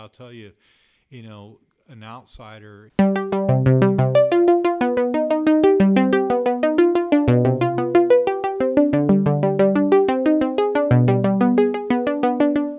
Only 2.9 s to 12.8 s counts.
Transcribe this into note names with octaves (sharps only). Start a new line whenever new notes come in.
G3
G4
G3
C3
C3
G3
C3
D5
F4
F4
F4
B3
B3
D#4
D#4
D#4
G4
G3
C4
G4
B3
B3
D#4
F4
F4
D4
B2
C3
F4
B3
F4
B4
G4
G4
C4
D4
D3
G3
D3
G3
G3
D4
G4
C4
D#4
C4
G#4
D4
B2
G3
G3
B3
G#4
G#4
B3
D4
B3
D4
D4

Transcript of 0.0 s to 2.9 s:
I'll tell you, you know, an outsider,